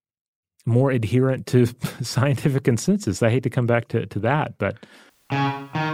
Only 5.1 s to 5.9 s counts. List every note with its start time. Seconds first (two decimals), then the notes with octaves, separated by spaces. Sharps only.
5.32 C#3
5.75 D#3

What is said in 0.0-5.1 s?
more adherent to scientific consensus. I hate to come back to, to that, but